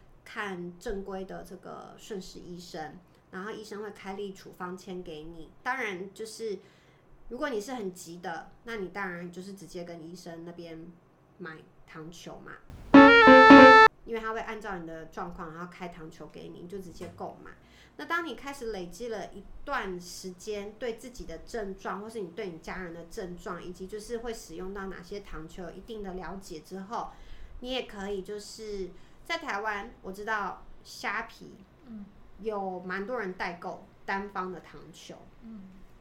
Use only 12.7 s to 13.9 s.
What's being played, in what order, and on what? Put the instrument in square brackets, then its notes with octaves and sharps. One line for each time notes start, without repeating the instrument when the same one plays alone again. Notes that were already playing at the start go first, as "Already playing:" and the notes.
[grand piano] C#4 [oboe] A4
[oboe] A#4
[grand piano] C4 [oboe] A4
[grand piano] C#4
C4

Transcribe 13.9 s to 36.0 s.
因为他会按照你的状况，然后开糖球给你，你就直接购买。那当你开始累积了一段时间对自己的症状，或是你对你家人的症状，以及就是会使用到哪些糖球有一定的了解之后，你也可以就是在台湾，我知道虾皮，嗯，有蛮多人代购单方的糖球，嗯，